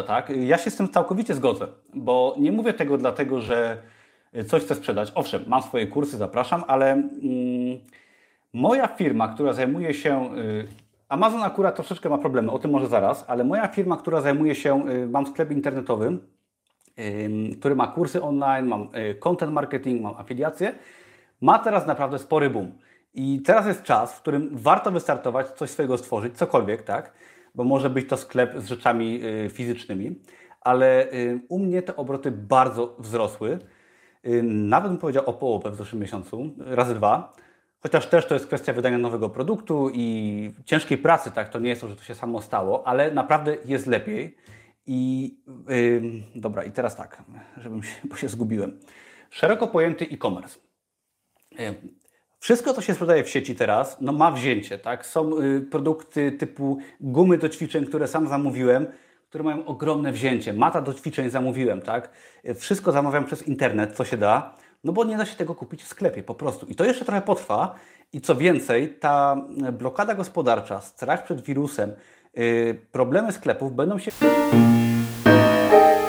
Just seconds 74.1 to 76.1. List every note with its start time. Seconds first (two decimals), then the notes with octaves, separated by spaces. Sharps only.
74.21 D4 A#4
74.52 A#2
75.26 A1 D#4 G6
75.70 G#4 A4 D#5 G5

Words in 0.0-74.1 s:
tak? Ja się z tym całkowicie zgodzę, bo nie mówię tego dlatego, że coś chcę sprzedać. Owszem, mam swoje kursy, zapraszam, ale mm, moja firma, która zajmuje się y, Amazon akurat troszeczkę ma problemy, o tym może zaraz, ale moja firma, która zajmuje się, y, mam sklep internetowy, który ma kursy online, mam y, content marketing, mam afiliację, ma teraz naprawdę spory boom. I teraz jest czas, w którym warto wystartować, coś swojego stworzyć, cokolwiek, tak? Bo może być to sklep z rzeczami y, fizycznymi, ale u mnie te obroty bardzo wzrosły. Nawet bym powiedział o połowę w zeszłym miesiącu, razy dwa. Chociaż też to jest kwestia wydania nowego produktu i ciężkiej pracy, tak? To nie jest to, że to się samo stało, ale naprawdę jest lepiej. I yy, dobra, i teraz tak, żebym się, bo się zgubiłem. Szeroko pojęty e-commerce. Yy, wszystko, co się sprzedaje w sieci teraz, no ma wzięcie, tak? Są y, produkty typu gumy do ćwiczeń, które sam zamówiłem, które mają ogromne wzięcie. Mata do ćwiczeń zamówiłem, tak? Wszystko zamawiam przez internet, co się da. No bo nie da się tego kupić w sklepie po prostu. I to jeszcze trochę potrwa. I co więcej, ta blokada gospodarcza, strach przed wirusem, Y, problemy sklepów będą się